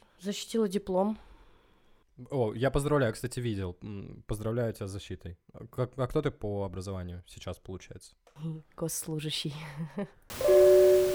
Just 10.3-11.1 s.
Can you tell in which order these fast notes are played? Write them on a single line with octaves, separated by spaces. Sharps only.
C5 D5 F#4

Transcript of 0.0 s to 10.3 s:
защитила диплом. О, я поздравляю, кстати, видел. Поздравляю тебя с защитой. Как, а кто ты по образованию сейчас, получается? Госслужащий.